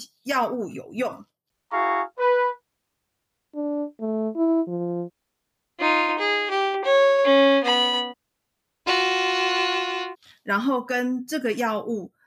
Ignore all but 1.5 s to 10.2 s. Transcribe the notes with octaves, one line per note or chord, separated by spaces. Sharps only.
E4 F#4 G#4 F5 A#5 C#6
B4
D4
A3
E4
F3
D#4 F4
G#4
G4
C#5
C#4
B3 B5
F4 F#4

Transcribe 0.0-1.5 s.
药物有用，